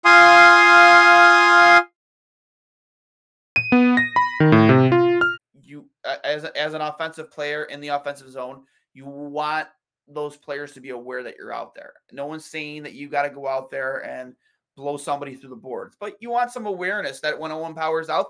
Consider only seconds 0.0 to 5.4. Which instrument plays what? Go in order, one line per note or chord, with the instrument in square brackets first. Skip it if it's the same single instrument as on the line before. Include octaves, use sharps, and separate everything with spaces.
[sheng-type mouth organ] F4 F5 G#5 C6 D#6
[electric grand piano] D#7
B3
A#6
B5
D#3
A2
C3
F4
F6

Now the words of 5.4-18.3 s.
you as as an offensive player in the offensive zone, you want those players to be aware that you're out there. No one's saying that you got to go out there and blow somebody through the boards, but you want some awareness that 101 power is out